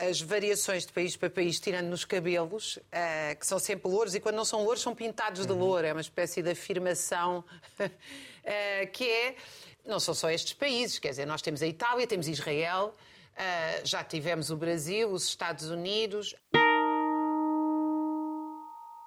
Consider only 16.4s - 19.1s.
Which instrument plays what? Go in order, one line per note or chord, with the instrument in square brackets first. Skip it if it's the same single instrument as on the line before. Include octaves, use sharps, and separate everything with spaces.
[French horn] D#4 [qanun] A#4 [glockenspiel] A5 A#5 D#6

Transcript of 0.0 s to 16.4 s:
as variações de país para país, tirando nos cabelos, uh, que são sempre louros, e quando não são louros são pintados de uhum. louro, é uma espécie de afirmação uh, que é. Não são só estes países, quer dizer, nós temos a Itália, temos Israel, Uh, já tivemos o Brasil, os Estados Unidos.